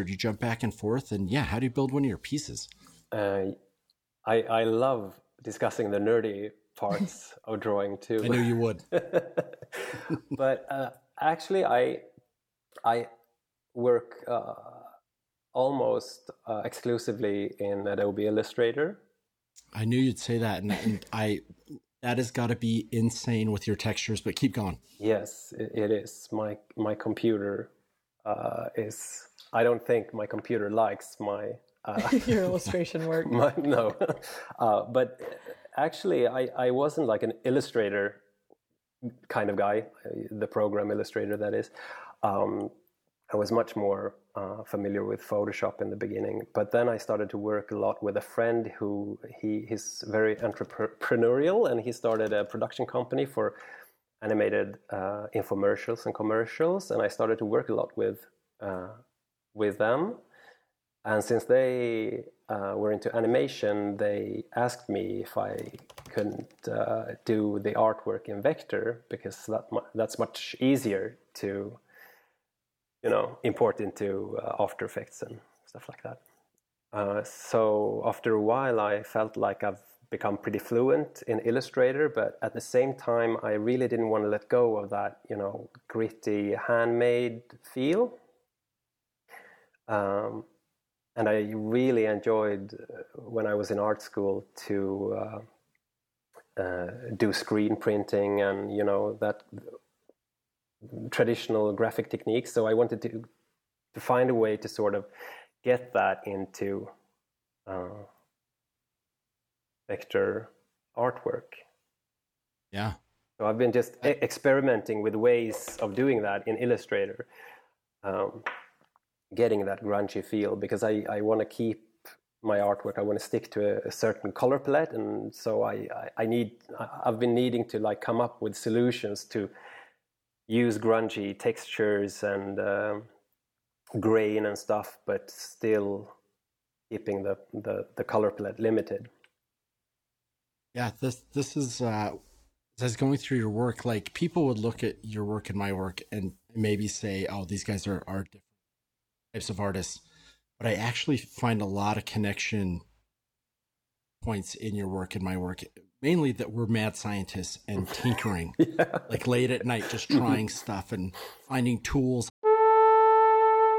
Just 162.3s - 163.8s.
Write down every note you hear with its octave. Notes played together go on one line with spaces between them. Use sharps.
A4